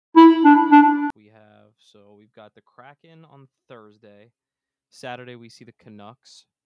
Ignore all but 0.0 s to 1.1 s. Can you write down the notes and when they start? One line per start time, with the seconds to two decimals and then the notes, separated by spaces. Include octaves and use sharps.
0.16 E4
0.44 D4
0.71 D4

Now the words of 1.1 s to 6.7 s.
We have so we've got the Kraken on Thursday. Saturday we see the Canucks.